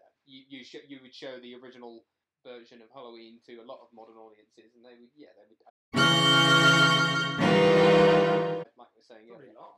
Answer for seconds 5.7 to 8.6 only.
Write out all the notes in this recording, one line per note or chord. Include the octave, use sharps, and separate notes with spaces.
C#3 E3 C#6 F6 G6 A#6
D#3 E3 G3 D#4 F4 B4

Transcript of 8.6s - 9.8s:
like we're saying yeah, laugh.